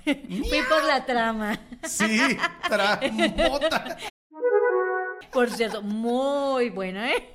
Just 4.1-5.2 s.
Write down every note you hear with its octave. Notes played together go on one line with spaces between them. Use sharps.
D#4
B4
G#4
B4
F#4